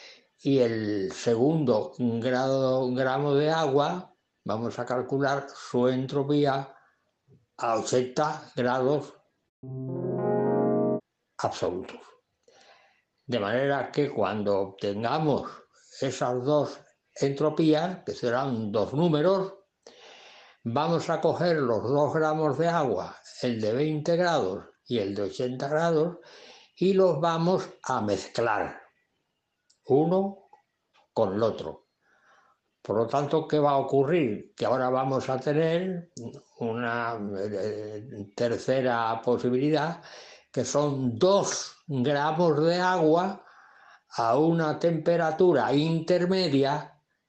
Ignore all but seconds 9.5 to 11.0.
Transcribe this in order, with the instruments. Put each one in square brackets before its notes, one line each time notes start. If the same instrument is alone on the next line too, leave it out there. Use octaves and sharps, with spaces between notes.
[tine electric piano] C3
F3
F#3
G#3
A#3
G#3 C4
D#4
A#3 C#4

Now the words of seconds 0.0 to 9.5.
y el segundo grado, gramo de agua, vamos a calcular su entropía a 80 grados